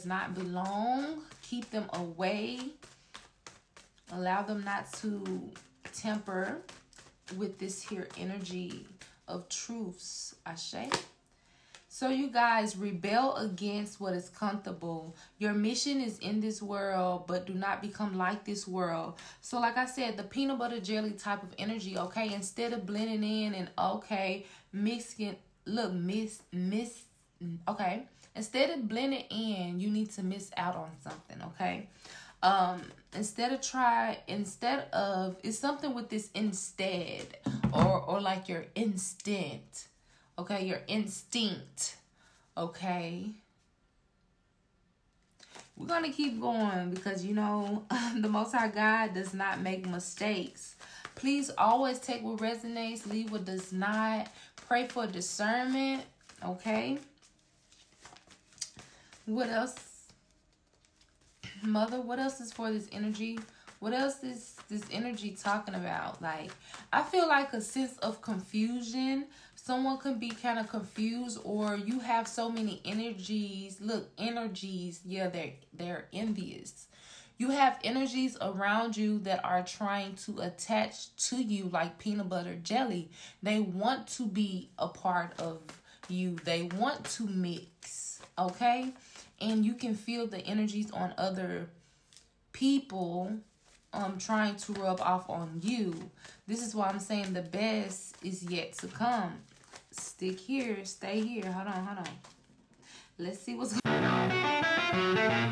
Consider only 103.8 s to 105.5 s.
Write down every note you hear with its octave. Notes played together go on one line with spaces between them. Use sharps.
D2
B1
F#4
D4
E4
F4
F#3
A3
A#2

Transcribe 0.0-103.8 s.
not belong. Keep them away. Allow them not to temper with this here energy of truths. Ashe. So, you guys rebel against what is comfortable. Your mission is in this world, but do not become like this world. So, like I said, the peanut butter jelly type of energy, okay? Instead of blending in and okay, mixing, look, miss, miss, okay? Instead of blending in, you need to miss out on something, okay? um instead of try instead of it's something with this instead or or like your instinct okay your instinct. Okay. We're gonna keep going because you know the most high god does not make mistakes. Please always take what resonates leave what does not. Pray for discernment okay? What else? Mother what else is for this energy? What else is this energy talking about? Like i feel like a sense of confusion someone can be kind of confused or you have so many energies look energies yeah they're they're envious. You have energies around you that are trying to attach to you like peanut butter jelly. They want to be a part of you. They want to mix okay? And you can feel the energies on other people um trying to rub off on you. This is why i'm saying the best is yet to come stick here stay here. Hold on hold on. Let's see what's